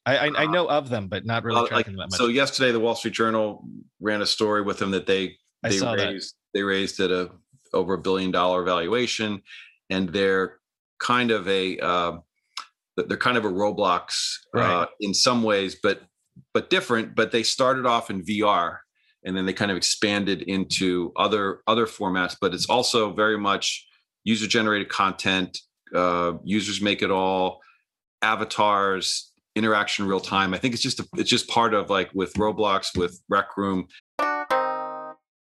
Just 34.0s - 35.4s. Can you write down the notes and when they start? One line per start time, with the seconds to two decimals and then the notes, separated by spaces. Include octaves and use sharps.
34.19 D4 F#4
34.50 D#3 C4 D#4